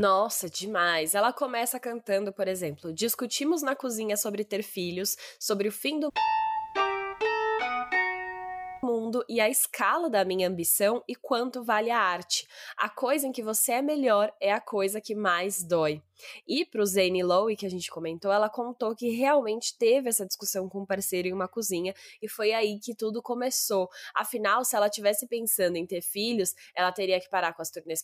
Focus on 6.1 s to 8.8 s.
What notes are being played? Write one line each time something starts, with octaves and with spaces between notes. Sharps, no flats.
A5 A#5
G4 E5 A#5 D6
A4 A#5
B3 F#5 D#6
F#4 A#5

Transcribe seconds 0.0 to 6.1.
Nossa nossa, demais. Ela começa cantando, por exemplo, discutimos na cozinha sobre ter filhos, sobre o fim do